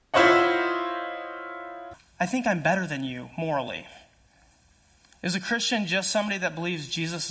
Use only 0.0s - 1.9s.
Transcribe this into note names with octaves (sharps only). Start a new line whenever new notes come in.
E4 F4 C5 C#5 D#5 F#5